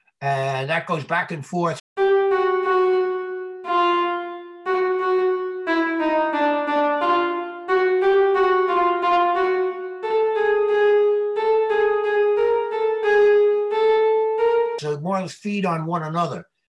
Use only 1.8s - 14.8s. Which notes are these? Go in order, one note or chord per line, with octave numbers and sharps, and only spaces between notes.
G4
F#4
F#4
F4
F#4
F#4
E4
D#4
D4
D4
F4
F#4
G4
F#4
F4
F4
F#4
A4
G#4
G#4
A4
G#4
G#4
A#4
A4
G#4
A4
A#4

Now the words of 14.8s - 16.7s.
So more or less feed on one another.